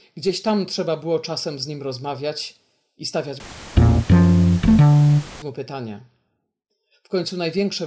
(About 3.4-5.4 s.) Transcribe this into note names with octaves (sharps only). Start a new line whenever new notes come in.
A1 E2 A#2
F#2 F3
E1 A3
D3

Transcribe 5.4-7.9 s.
mu pytania. W końcu największe